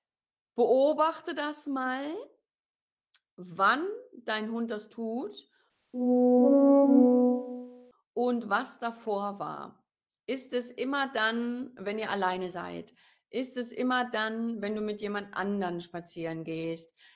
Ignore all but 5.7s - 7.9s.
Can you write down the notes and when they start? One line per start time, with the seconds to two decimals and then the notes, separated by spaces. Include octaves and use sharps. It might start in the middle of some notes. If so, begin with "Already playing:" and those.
5.95 B3
6.40 C#4
6.86 B3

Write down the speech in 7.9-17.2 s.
und was davor war. Ist es immer dann, wenn ihr alleine seid? Ist es immer dann, wenn du mit jemand anderen spazieren gehst?